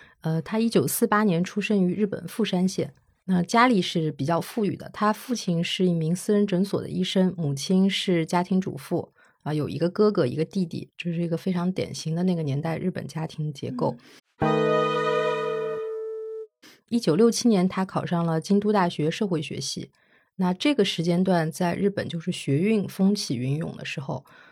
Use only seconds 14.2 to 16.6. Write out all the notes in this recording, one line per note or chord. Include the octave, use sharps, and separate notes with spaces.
D#3 A3 A4 B4 D#5 G5